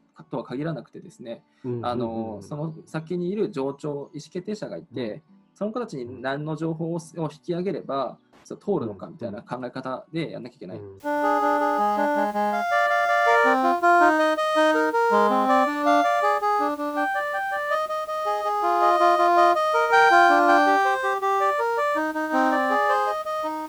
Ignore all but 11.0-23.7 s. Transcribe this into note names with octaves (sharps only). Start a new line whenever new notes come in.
D4
G#4
D4
G#4
G#3
D4
G#3
G#3
F5
D5
F5
D5
A#4
C4
F4
F4
D#4
D#5
D#5
D#4
A#4
A#4
G#3
C4
D5
D4
F5
D5
G#4
G#4
D4
D4
G5
D5
G5
D5
D#5
D#5
D#5
G#4
G#4
F4
D#5
F4
F4
D#5
D#5
A#4
G5
F4
D4
G5
G4
C5
G4
G4
D5
A#4
D5
D#4
D#4
C4
D5
G#4
C5
D#5
D#5
D#4